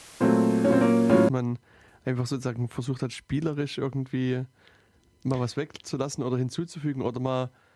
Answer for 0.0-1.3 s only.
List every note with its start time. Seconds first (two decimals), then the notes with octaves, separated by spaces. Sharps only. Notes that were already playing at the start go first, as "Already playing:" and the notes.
0.20 A#2 F#3 A3 C4
0.65 F#3 C#4
0.70 A#2 C4
0.81 A#3 C#4
1.10 A2 F#3 C#4 F4